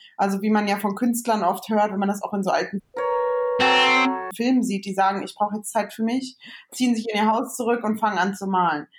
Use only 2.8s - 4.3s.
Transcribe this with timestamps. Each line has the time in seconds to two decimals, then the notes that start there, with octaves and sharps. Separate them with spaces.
2.97 A#4 B4 C#5
3.60 F#3 C4 A4 G#5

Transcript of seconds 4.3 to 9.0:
Filmen sieht, die sagen, ich brauche jetzt Zeit für mich, ziehen sich in ihr Haus zurück und fangen an zu malen.